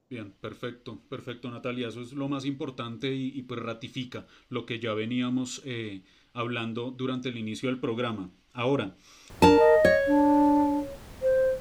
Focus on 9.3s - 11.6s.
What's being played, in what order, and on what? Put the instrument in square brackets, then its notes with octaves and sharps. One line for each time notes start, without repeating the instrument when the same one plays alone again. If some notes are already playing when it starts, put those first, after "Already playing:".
[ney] D4 [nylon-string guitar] A#4 A5
[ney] D#5
[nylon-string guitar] C#5
[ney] D4
C5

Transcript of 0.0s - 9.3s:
Bien, perfecto, perfecto Natalia, eso es lo más importante y, pues ratifica lo que ya veníamos eh, hablando durante el inicio del programa. Ahora,